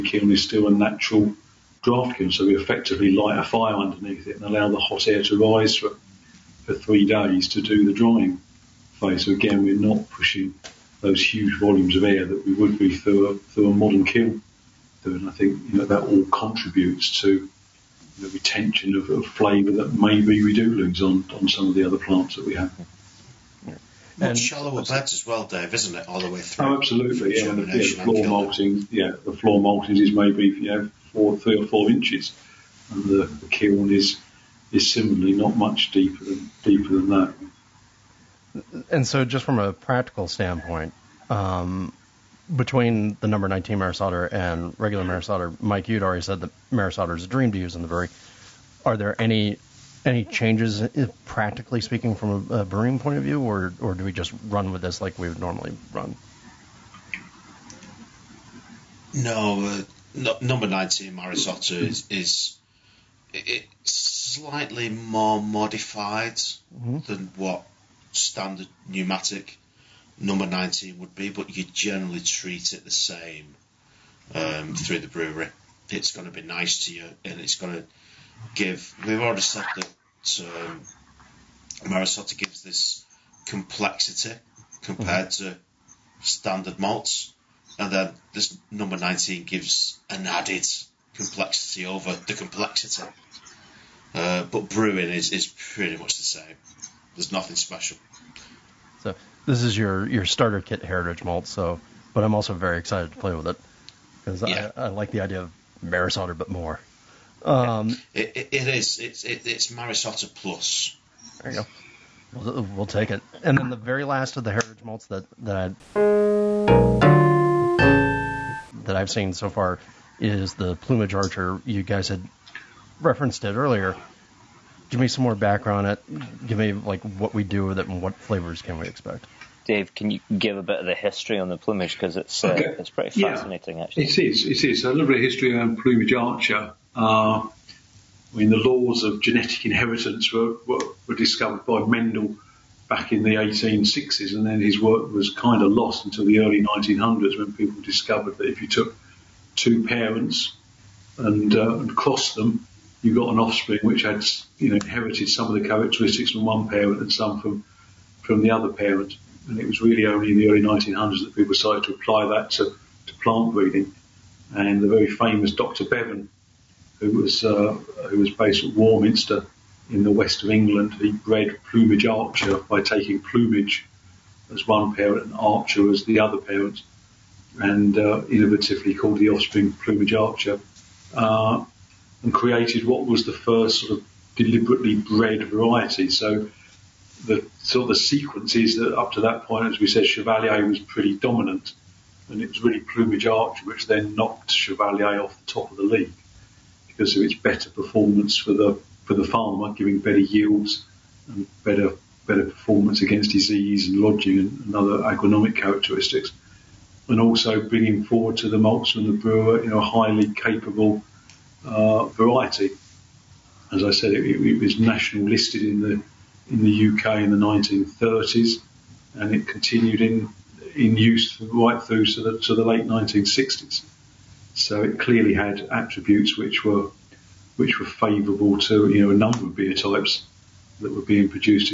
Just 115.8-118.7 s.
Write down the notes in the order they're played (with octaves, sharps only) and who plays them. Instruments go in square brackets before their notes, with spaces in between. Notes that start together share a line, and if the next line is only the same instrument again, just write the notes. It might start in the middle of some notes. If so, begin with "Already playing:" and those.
[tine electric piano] G#3
[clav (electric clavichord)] B1 A#4 G#5
[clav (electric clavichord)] D3 F#3 F5 [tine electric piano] F4
[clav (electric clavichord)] A1 C#3 [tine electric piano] A5 G6